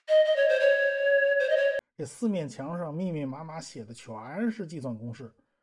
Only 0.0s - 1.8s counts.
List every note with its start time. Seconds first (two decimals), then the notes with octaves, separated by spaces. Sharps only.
0.09 D#5
0.25 D#5
0.36 C#5
0.49 C5
0.60 C#5
1.40 C5
1.49 D#5
1.57 C#5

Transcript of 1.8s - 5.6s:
这四面墙上密密麻麻写的全是计算公式，